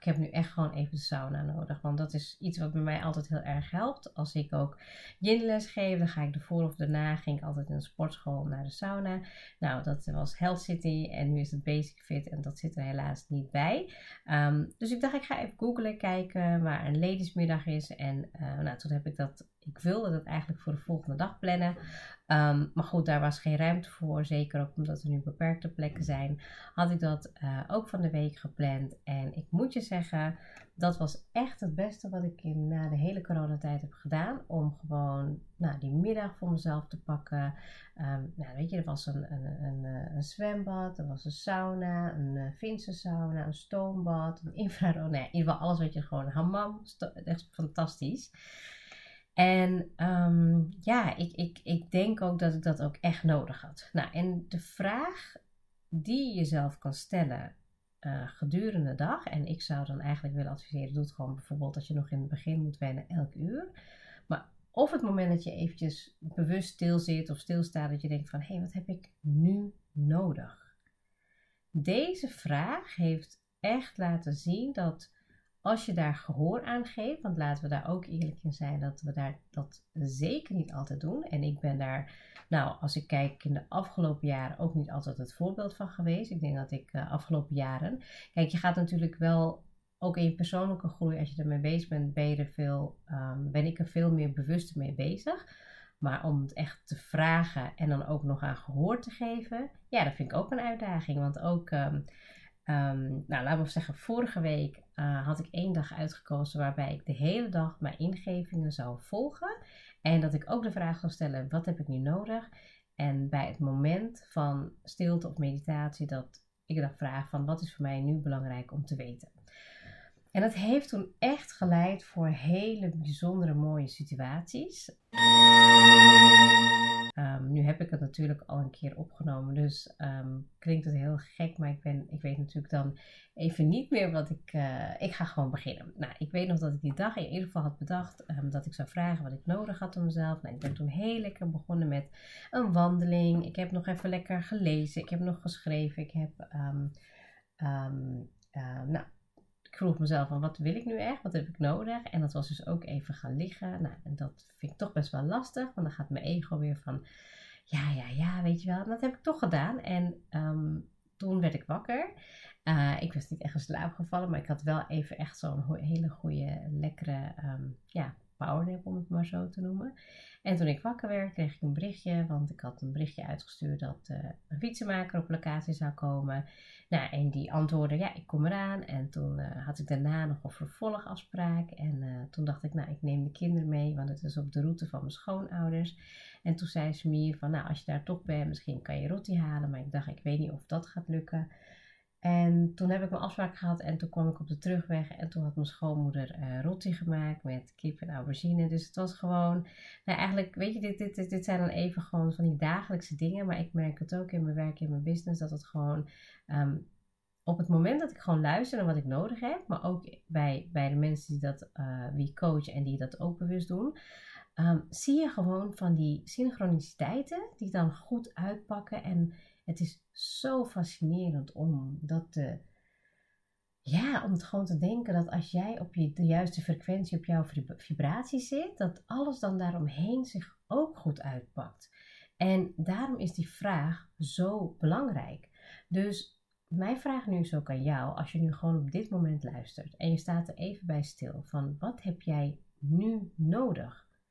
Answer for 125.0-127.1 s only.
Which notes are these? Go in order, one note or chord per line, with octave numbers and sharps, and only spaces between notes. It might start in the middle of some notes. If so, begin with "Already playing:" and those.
A#2 A#5 A#6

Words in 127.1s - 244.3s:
Ehm, nu heb ik het natuurlijk al een keer opgenomen, dus um, klinkt het heel gek, maar ik, ben, ik weet natuurlijk dan even niet meer wat ik. Uh, ik ga gewoon beginnen. Nou, ik weet nog dat ik die dag in ieder geval had bedacht um, dat ik zou vragen wat ik nodig had om mezelf. Nou, ik ben toen heel lekker begonnen met een wandeling. Ik heb nog even lekker gelezen. Ik heb nog geschreven. Ik heb. Uh, nou, vroeg mezelf van wat wil ik nu echt? Wat heb ik nodig? En dat was dus ook even gaan liggen. Nou, en dat vind ik toch best wel lastig. Want dan gaat mijn ego weer van ja, ja, ja, weet je wel. En dat heb ik toch gedaan. En um, toen werd ik wakker. Uh, ik was niet echt in slaap gevallen, maar ik had wel even echt zo'n hele goede, lekkere um, ja, powernap, om het maar zo te noemen. En toen ik wakker werd, kreeg ik een berichtje, want ik had een berichtje uitgestuurd dat uh, een fietsenmaker op locatie zou komen. Nou, en die antwoordde, ja, ik kom eraan. En toen uh, had ik daarna nog een vervolgafspraak. En uh, toen dacht ik, nou, ik neem de kinderen mee, want het is op de route van mijn schoonouders. En toen zei ze me van, nou, als je daar toch bent, misschien kan je roti halen. Maar ik dacht, ik weet niet of dat gaat lukken. En toen heb ik mijn afspraak gehad en toen kwam ik op de terugweg en toen had mijn schoonmoeder uh, gemaakt met kip en aubergine. Dus het was gewoon, nou eigenlijk, weet je, dit, dit, dit, zijn dan even gewoon van die dagelijkse dingen. Maar ik merk het ook in mijn werk, in mijn business, dat het gewoon um, op het moment dat ik gewoon luister naar wat ik nodig heb, maar ook bij, bij de mensen die dat, uh, wie coachen en die dat ook bewust doen, um, zie je gewoon van die synchroniciteiten die dan goed uitpakken en het is zo fascinerend om dat. Ja, om het gewoon te denken dat als jij op je, de juiste frequentie, op jouw vibratie zit, dat alles dan daaromheen zich ook goed uitpakt. En daarom is die vraag zo belangrijk. Dus mijn vraag nu is ook aan jou, als je nu gewoon op dit moment luistert en je staat er even bij stil van wat heb jij nu nodig?